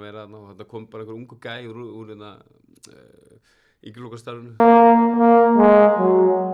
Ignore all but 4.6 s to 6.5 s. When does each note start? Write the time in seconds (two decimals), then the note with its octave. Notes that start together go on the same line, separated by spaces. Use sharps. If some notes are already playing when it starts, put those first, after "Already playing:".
Already playing: A#3
5.16 A#3
5.57 G#3
5.98 F#3